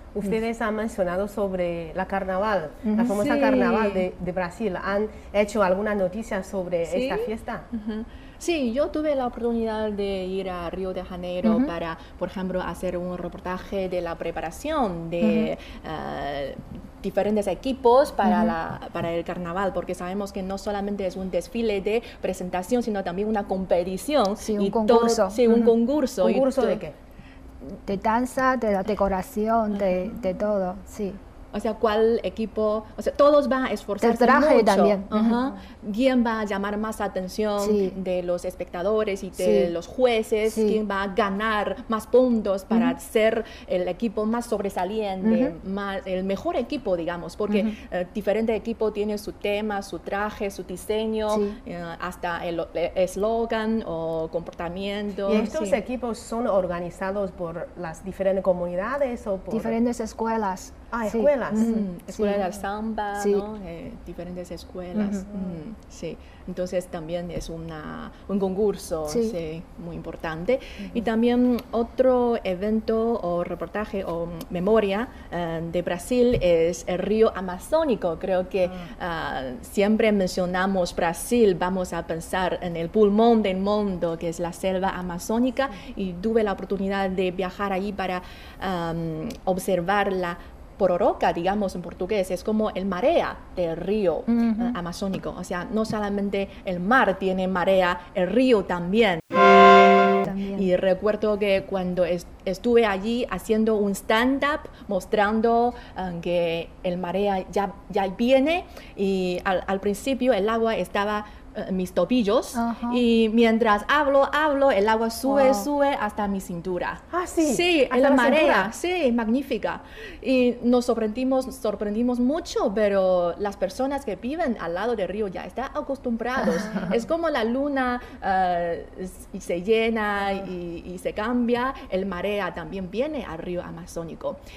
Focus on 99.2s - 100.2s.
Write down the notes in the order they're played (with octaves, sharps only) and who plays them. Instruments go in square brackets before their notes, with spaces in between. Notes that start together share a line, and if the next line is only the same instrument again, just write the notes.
[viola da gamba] G3 [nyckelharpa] C5 F5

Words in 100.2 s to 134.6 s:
También. Y recuerdo que cuando es- estuve allí haciendo un stand-up mostrando eh, que el marea ya, ya viene y al, al principio el agua estaba eh, mis tobillos Ajá. y mientras hablo, hablo, el agua sube, Wow. sube hasta mi cintura. Ah, sí, Sí, en la la marea, sí, magnífica. Y nos sorprendimos, sorprendimos mucho, pero las personas que viven al lado del río ya están acostumbrados. es como la luna y se llena y, y se cambia, el marea también viene al río amazónico.